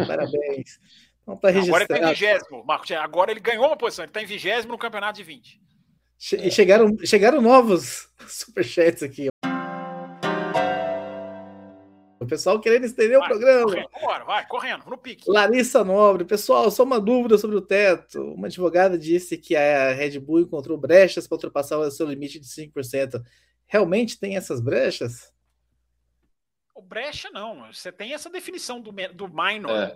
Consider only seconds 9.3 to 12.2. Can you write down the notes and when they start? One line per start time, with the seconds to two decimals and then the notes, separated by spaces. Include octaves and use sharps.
9.43 F3 G3 C4
10.23 F3 F#3 G#3 D#4 G4
10.54 G2 F3 C5 E5 F#5 A#5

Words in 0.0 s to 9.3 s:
parabéns. Então tá registrado. Agora ele está em vigésimo, Marcos. Agora ele ganhou uma posição, ele está em vigésimo no campeonato de 20. E chegaram, chegaram novos superchats aqui.